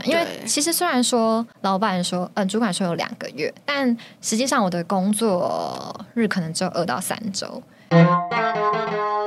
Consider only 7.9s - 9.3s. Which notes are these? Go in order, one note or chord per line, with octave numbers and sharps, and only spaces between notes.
E3
F3
A#3
A3
G#3
A3
A3
G#3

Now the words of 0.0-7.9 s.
因为其实虽然说老板说，嗯，主管说有两个月，但实际上我的工作日可能只有二到三周。